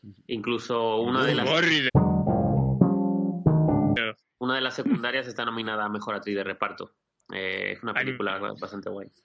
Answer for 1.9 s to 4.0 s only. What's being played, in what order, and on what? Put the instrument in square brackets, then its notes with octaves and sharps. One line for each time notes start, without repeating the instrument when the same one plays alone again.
[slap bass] E2 D3 F#3 G#3
F#1 C#2 A2 F3
C2
F3 G3 C#4
D2 D#3
D1 G#1 C#2 D4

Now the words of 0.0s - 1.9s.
Incluso una de las